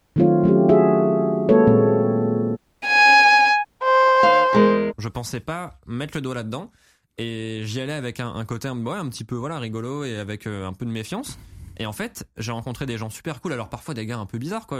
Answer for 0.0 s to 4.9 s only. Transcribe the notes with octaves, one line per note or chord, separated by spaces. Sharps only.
D#3 F#3 A3 C4 F4 C#5
F#3 A3 C#4 G4
F#4 G#4 E5
G#3 A#3 F#4 A4 B4 C#5
A#2 G#3 C4
G#5
C5
D#2 F5
E2 G#3 A#4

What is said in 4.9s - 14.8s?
Je pensais pas mettre le doigt là-dedans. Et j'y allais avec un, un côté un, ouais, un petit peu voilà rigolo et avec euh, un peu de méfiance. Et en fait, j'ai rencontré des gens super cool. Alors parfois des gars un peu bizarres quoi.